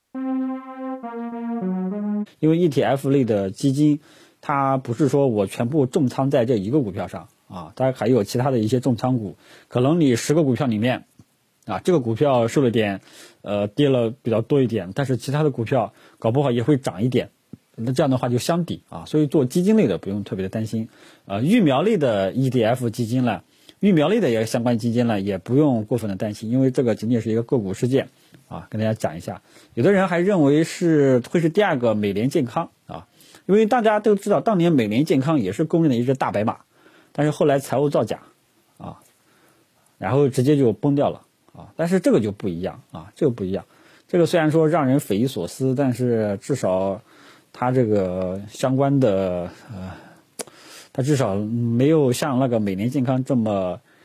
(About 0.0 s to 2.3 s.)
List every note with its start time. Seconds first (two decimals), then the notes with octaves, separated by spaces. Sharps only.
0.14 C4
1.03 A#3
1.32 A#3
1.61 F#3
1.91 G#3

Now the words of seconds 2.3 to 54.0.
因为 ETF 类的基金 它不是说我全部重仓在这一个股票上啊，它还有其他的一些重仓股，可能你十个股票里面。啊，这个股票受了点，呃，跌了比较多一点，但是其他的股票搞不好也会涨一点，那这样的话就相抵啊，所以做基金类的不用特别的担心。呃，育苗类的 ETF 基金呢，育苗类的也相关基金呢，也不用过分的担心，因为这个仅仅是一个个股事件啊，跟大家讲一下。有的人还认为是会是第二个美联健康啊，因为大家都知道当年美联健康也是公认的一只大白马，但是后来财务造假啊，然后直接就崩掉了啊。但是这个就不一样啊，这个不一样。这个虽然说让人匪夷所思，但是至少。它这个相关的呃，它至少没有像那个美联健康这么